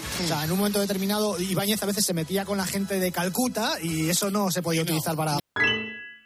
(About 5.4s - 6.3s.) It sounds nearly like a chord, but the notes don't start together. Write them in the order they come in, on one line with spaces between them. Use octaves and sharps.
G#6 B6 E7 F#7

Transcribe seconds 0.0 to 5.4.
O sea, en un momento determinado, Ibáñez a veces se metía con la gente de Calcuta y eso no se podía utilizar para, no.